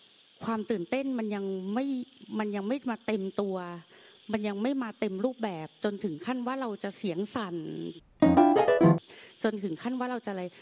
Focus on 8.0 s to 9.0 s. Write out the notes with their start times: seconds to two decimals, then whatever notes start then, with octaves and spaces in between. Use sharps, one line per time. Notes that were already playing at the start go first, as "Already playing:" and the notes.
8.22 F2 C#4 D#4
8.37 D4 E4 F4 G5
8.56 G#4 A4 D#5 F5 G5 G#5
8.68 G#4 B4 D5 E5
8.81 D#3 F3 G3 B3 E4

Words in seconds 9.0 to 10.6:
จนถึงขั้นว่าเราจะอะไร